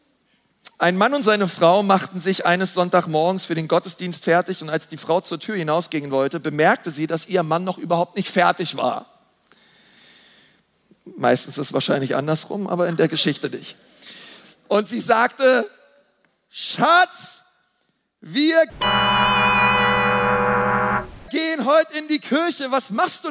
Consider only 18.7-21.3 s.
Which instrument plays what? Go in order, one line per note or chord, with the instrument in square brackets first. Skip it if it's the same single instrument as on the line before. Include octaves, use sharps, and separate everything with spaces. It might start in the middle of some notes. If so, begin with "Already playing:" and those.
[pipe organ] B2 G3 G#3 [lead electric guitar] B4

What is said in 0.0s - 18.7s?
Ein Mann und seine Frau machten sich eines Sonntagmorgens für den Gottesdienst fertig und als die Frau zur Tür hinausgehen wollte, bemerkte sie, dass ihr Mann noch überhaupt nicht fertig war. Meistens ist es wahrscheinlich andersrum, aber in der Geschichte nicht. Und sie sagte, Schatz, wir